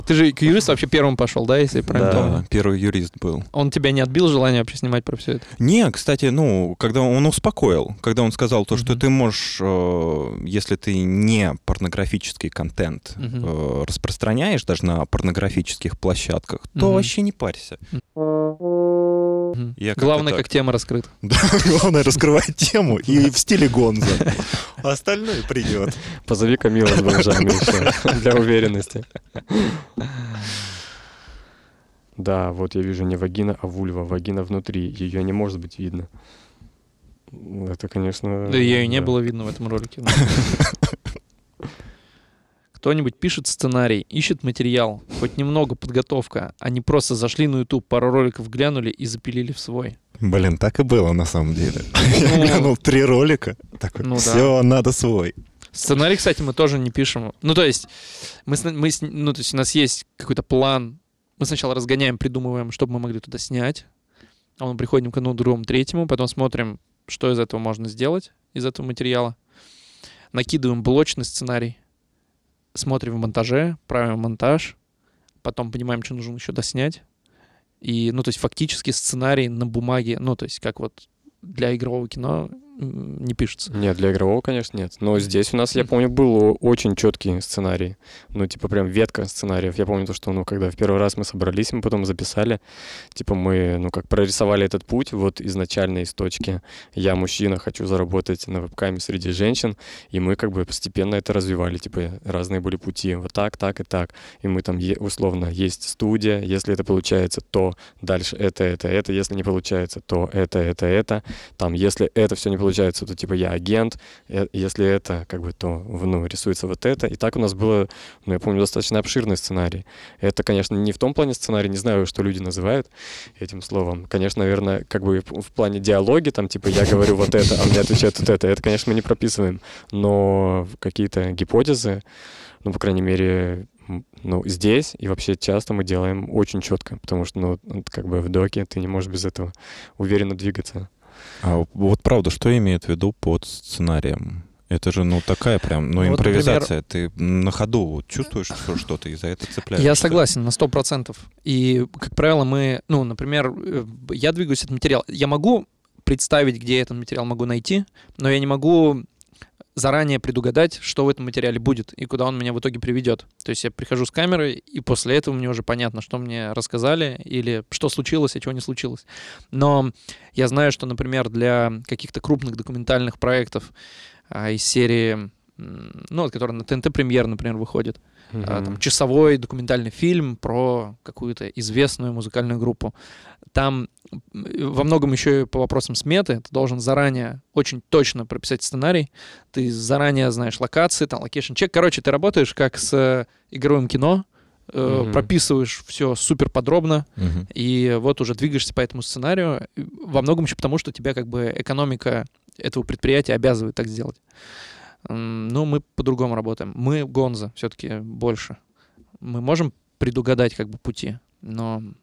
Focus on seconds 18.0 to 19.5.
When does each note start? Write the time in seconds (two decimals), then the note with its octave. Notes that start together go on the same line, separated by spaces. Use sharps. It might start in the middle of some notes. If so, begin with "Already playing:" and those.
18.17 D#3
18.62 F3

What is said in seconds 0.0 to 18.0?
Ты же к юристу вообще первым пошел, да, если я правильно Да. помню? Первый юрист был. Он тебя не отбил желание вообще снимать про все это? Не, кстати, ну, когда он успокоил, когда он сказал то, что ты можешь, э, если ты не порнографический контент э, распространяешь даже на порнографических площадках, то вообще не парься.